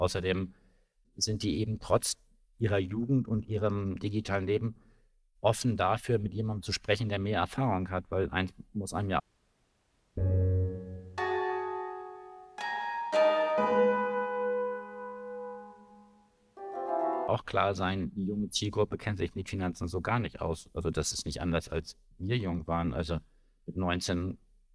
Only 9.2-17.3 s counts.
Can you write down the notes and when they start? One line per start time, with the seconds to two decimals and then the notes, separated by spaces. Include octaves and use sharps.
10.17 F#2
11.18 F#4 G#4 A5
12.58 G#5 A#5
13.12 D#4 A#4 A5 D#6
13.58 G#3 B4
16.57 G4 D5
16.72 C4 F4 G5
16.86 E4 F5 G#5 D#6
16.99 B3 F#4 E5 A5
17.13 F5 B5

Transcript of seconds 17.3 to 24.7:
auch klar sein, die junge Zielgruppe kennt sich mit Finanzen so gar nicht aus. Also das ist nicht anders, als wir jung waren. Also mit 19